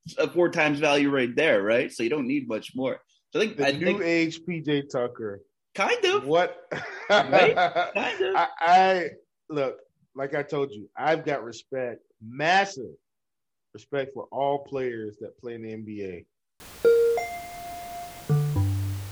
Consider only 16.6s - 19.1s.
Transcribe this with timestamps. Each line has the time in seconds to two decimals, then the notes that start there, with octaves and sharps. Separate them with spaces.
16.85 A#4
17.17 F5
18.30 D3
18.56 G2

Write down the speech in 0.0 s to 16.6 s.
a four times value right there, right? So you don't need much more. So I think the I new think, age PJ Tucker. Kind of. What? right? Kind of. I, I look like I told you. I've got respect, massive respect for all players that play in the NBA.